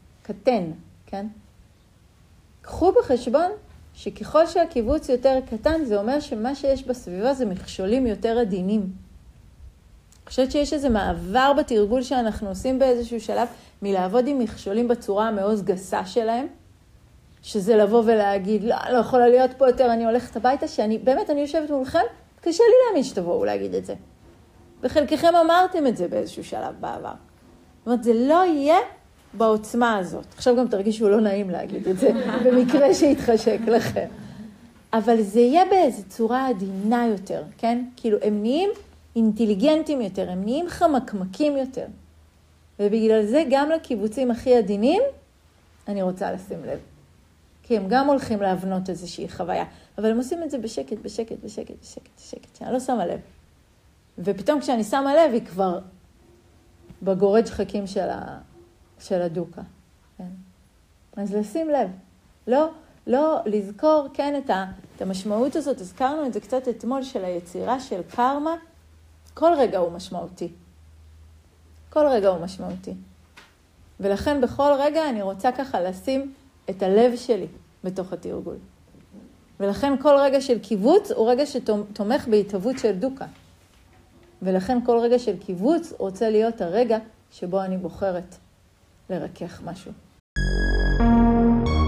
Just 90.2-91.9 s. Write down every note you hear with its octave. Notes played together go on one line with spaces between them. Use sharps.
F#1 G#6
E1 A#3
D#2 C#6